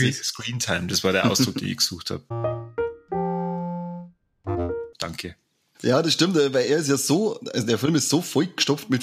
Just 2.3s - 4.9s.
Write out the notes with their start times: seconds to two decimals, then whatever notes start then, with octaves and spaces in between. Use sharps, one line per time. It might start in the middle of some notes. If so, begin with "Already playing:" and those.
Already playing: A#2
2.44 D#5
2.78 A#4
3.11 F3 G4
4.47 G2 F4
4.57 F2
4.69 A#4